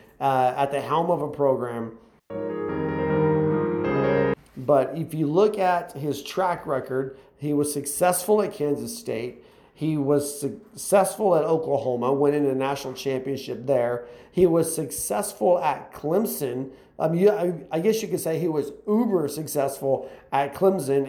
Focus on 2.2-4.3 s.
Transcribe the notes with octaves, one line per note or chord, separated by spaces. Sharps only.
G#2 F3 A#4 C#5
G#4
F2 D#3 G3 A#4
A#4
C5
G2 D#3 G3 A#4
G#2 F3
C#2 C#3 G3 G#4 C5
D#5
A#4 C#5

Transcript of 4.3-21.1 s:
But if you look at his track record, he was successful at Kansas State. He was successful at Oklahoma, winning a national championship there. He was successful at Clemson. Um, you, I, I guess you could say he was uber successful at Clemson.